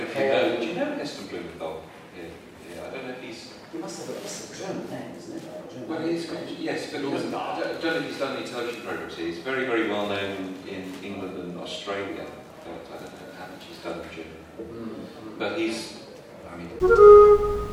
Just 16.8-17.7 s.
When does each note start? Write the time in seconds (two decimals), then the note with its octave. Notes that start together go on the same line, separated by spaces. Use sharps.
16.81 F#4
16.89 A#4
16.96 G#4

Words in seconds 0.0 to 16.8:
if you know. Do you know Heston Blumenthal? Yeah, yeah. I don't know if he's. He must have a, it's a German name, isn't it? German- Well, yes, but doesn't, I don't I don't know if he's done any television programs. He's very, very well known in England and Australia. But I don't know how much he's done in Germany. Mm. But he's, I mean,